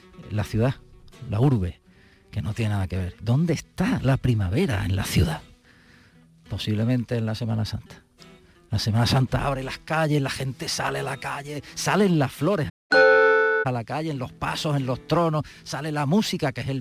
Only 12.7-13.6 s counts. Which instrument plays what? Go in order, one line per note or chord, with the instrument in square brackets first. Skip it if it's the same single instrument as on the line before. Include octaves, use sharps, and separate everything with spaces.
[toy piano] C#4 C5 [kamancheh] A4 [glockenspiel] F#6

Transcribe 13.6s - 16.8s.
a la calle, en los pasos, en los tronos, sale la música, que es el